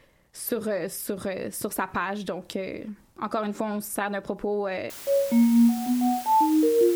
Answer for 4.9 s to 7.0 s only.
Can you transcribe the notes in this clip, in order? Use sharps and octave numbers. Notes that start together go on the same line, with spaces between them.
C#5
A#3
F#5
B3
F#5
A5
D#4
A#4
F4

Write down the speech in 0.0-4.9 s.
sur, euh, sur, sur sa page. Donc, encore une fois, on se sert d'un propos